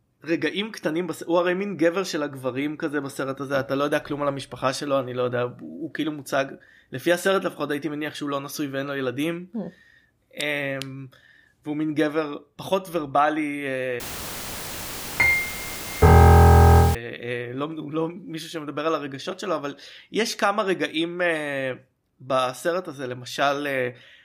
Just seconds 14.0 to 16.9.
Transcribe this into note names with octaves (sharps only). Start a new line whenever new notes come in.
C7
E1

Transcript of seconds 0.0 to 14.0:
רגעים קטנים בס... הוא הרי מין גבר של הגברים כזה בסרט הזה אתה לא יודע כלום על המשפחה שלו אני לא יודע הוא, הוא כאילו מוצג לפי הסרט לפחות הייתי מניח שהוא לא נשוי ואין לו ילדים. אמ, והוא מין גבר פחות ורבלי אה,